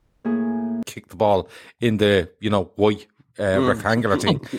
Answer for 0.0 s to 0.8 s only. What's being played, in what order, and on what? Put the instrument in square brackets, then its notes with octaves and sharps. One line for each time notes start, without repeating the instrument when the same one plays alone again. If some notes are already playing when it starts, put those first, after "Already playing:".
[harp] A2 A#3 G#4